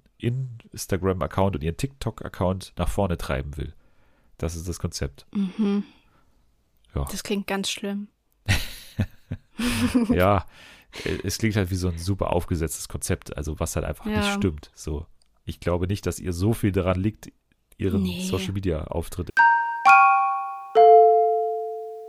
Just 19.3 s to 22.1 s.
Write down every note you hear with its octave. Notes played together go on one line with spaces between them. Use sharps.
A#5 G6
G5 C#6 F6 D#7
A4 F5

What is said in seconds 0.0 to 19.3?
Instagram-Account und ihren TikTok-Account nach vorne treiben will. Das ist das Konzept. Mhm. Ja. Das klingt ganz schlimm. ja, es klingt halt wie so ein super aufgesetztes Konzept, also was halt einfach ja. nicht stimmt. So, ich glaube nicht, dass ihr so viel daran liegt, ihren nee. Social Media Auftritt